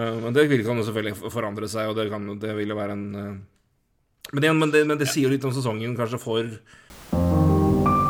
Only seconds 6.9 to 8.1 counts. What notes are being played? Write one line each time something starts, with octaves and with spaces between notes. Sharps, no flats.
F2
D#3
G3
G1
D6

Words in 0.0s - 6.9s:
men det kan jo selvfølgelig forandre seg, og det, kan, det vil jo være en, Men, igjen, men, det, men det sier jo litt om sesongen kanskje for,